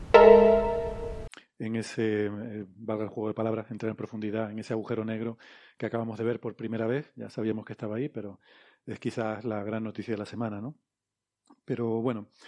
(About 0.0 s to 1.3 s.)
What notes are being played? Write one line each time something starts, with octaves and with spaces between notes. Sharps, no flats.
G#3 A4 A#4 E5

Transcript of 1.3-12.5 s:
en ese, eh, valga el juego de palabras, entrar en profundidad en ese agujero negro que acabamos de ver por primera vez. Ya sabíamos que estaba ahí, pero es quizás la gran noticia de la semana, ¿no? Pero bueno,